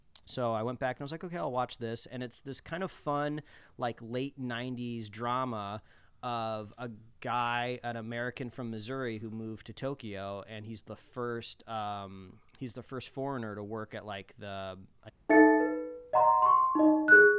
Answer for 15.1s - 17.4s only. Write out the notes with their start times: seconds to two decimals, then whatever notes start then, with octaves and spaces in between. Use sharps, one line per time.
15.29 D#4 A4 E5 A6 C#7
15.60 B4
16.13 D#5 F#5 A#5 C6
16.42 C6 C#6
16.75 D#4 D#5
17.08 G#4 F#6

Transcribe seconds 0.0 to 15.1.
So I went back and I was like, okay, I'll watch this. And it's this kind of fun, like late 90s drama of a guy, an American from Missouri who moved to Tokyo. And he's the first, um, he's the first foreigner to work at like the, I